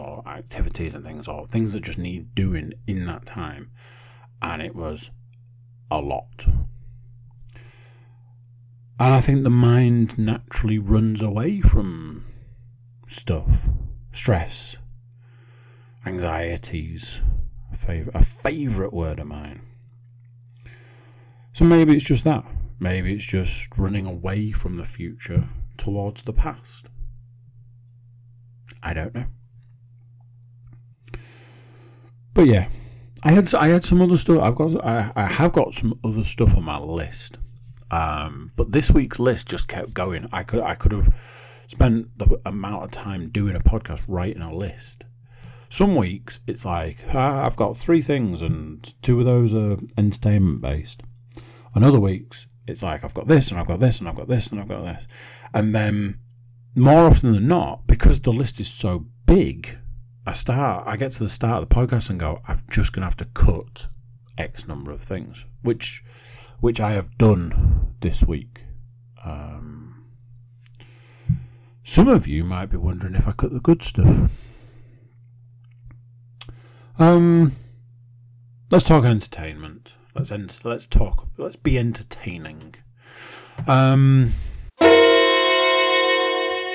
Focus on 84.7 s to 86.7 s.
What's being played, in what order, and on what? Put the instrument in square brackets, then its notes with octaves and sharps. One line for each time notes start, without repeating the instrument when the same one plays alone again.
[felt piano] E4 A#4 [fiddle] F#4 [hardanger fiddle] C5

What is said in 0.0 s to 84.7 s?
or activities and things, or things that just need doing in that time. And it was a lot. And I think the mind naturally runs away from stuff, stress, anxieties, a, a favourite word of mine. So maybe it's just that. Maybe it's just running away from the future towards the past. I don't know. But yeah, I had I had some other stuff. I've got I, I have got some other stuff on my list, um, but this week's list just kept going. I could I could have spent the amount of time doing a podcast writing a list. Some weeks it's like ah, I've got three things and two of those are entertainment based. And other weeks it's like I've got this and I've got this and I've got this and I've got this, and then more often than not, because the list is so big, I start, I get to the start of the podcast and go, I'm just going to have to cut X number of things, which, which I have done this week. Um, some of you might be wondering if I cut the good stuff. Um, let's talk entertainment. Let's ent- let's talk. Let's be entertaining. Um,